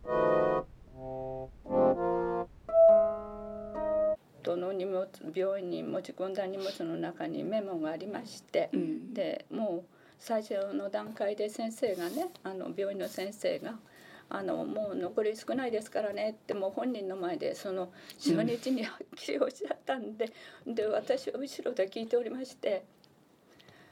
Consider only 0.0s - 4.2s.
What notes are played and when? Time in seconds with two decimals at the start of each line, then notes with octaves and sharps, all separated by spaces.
0.06 D#3 F3 A3 F#4 B4 D#5
0.88 C3
1.67 C3 F3 G#3 A3 C4 D4
1.92 F3 A#3 F4
2.69 E5
2.88 G#3
3.75 D#4 D#5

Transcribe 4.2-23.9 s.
夫の荷物病院に持ち込んだ荷物の中にメモがありまして、うん、でもう最初の段階で先生がねあの病院の先生があのもう残り少ないですからねってもう本人の前でその初日にはっきりおっしゃったんで、うん、で私は後ろで聞いておりまして